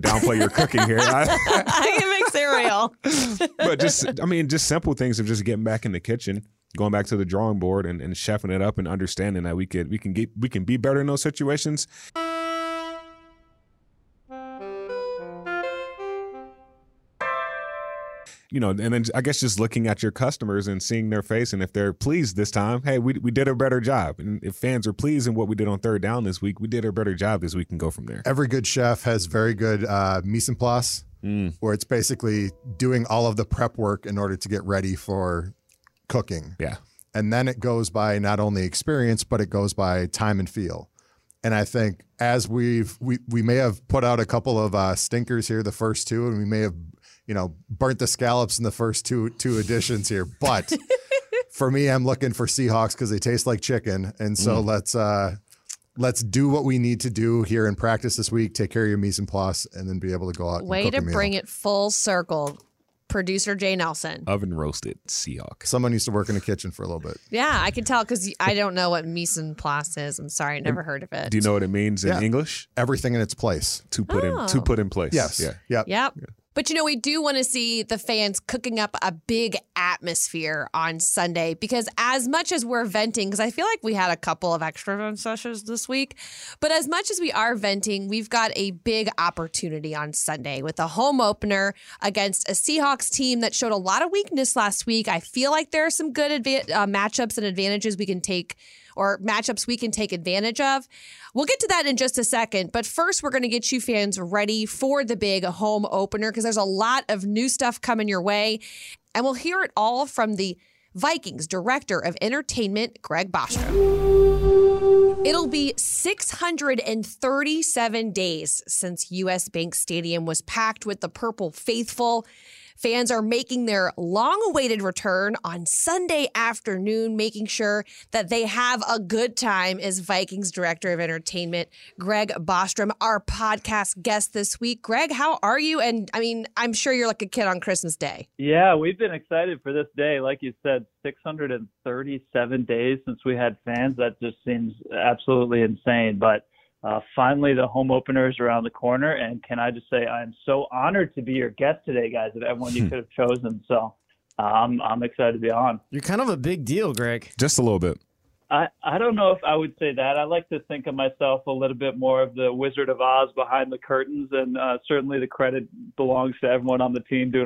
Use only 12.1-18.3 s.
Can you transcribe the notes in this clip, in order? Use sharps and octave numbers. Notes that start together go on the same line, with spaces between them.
E4
C4
G3
B4
F3
F4
C5
G4
C4
C5 D5 E5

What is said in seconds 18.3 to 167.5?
You know, and then I guess just looking at your customers and seeing their face and if they're pleased this time, hey, we we did a better job. And if fans are pleased in what we did on third down this week, we did a better job this week and go from there. Every good chef has very good uh, mise en place, where it's basically doing all of the prep work in order to get ready for cooking. Yeah. And then it goes by not only experience, but it goes by time and feel. And I think as we've we we may have put out a couple of uh, stinkers here, the first two, and we may have you know burnt the scallops in the first two two editions here. But for me, I'm looking for Seahawks because they taste like chicken, and so let's uh, let's do what we need to do here in practice this week. Take care of your mise en place, and then be able to go out. Way and cook to a meal. bring it full circle, producer Jay Nelson. Oven roasted Seahawk. Someone used to work in the kitchen for a little bit. Yeah, I can tell because I don't know what mise en place is. I'm sorry, I never heard of it. Do you know what it means in Yeah. English? Everything in its place. To put Oh. in to oh. put in place. Yes. Yeah. Yep. Yep. But you know, we do want to see the fans cooking up a big atmosphere on Sunday because as much as we're venting, because I feel like we had a couple of extra vent sessions this week, but as much as we are venting, we've got a big opportunity on Sunday with a home opener against a Seahawks team that showed a lot of weakness last week. I feel like there are some good adva- uh, matchups and advantages we can take or matchups we can take advantage of. We'll get to that in just a second, but first we're going to get you fans ready for the big home opener because there's a lot of new stuff coming your way, and we'll hear it all from the Vikings director of entertainment, Greg Bostrom. It'll be 637 days since US Bank Stadium was packed with the Purple Faithful. Fans are making their long awaited return on Sunday afternoon, making sure that they have a good time, is Vikings Director of Entertainment, Greg Bostrom, our podcast guest this week. Greg, how are you? And I mean, I'm sure you're like a kid on Christmas Day. Yeah, we've been excited for this day. Like you said, 637 days since we had fans. That just seems absolutely insane. But uh, finally, the home opener is around the corner. And can I just say, I'm so honored to be your guest today, guys, of everyone you could have chosen. So I'm, I'm excited to be on. You're kind of a big deal, Greg. Just a little bit. I, I don't know if I would say that. I like to think of myself a little bit more of the Wizard of Oz behind the curtains, and uh, certainly the credit belongs to everyone on the team doing